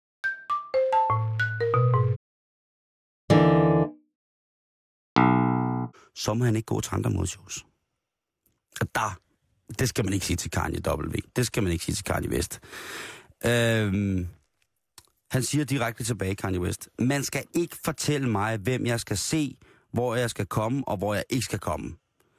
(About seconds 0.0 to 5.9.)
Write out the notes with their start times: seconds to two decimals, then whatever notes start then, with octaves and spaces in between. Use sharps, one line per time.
0.24 G6
0.50 D6
0.74 C5
0.93 A5
1.10 A2
1.40 F#6
1.61 A#4
1.74 B2
1.94 G#2
3.30 D#2 D3 E3
5.16 B1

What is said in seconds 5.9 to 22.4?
så må han ikke gå til andre modshows. Og der, det skal man ikke sige til Kanye W. Det skal man ikke sige til Kanye West. Øhm, han siger direkte tilbage, Kanye West, man skal ikke fortælle mig, hvem jeg skal se, hvor jeg skal komme, og hvor jeg ikke skal komme.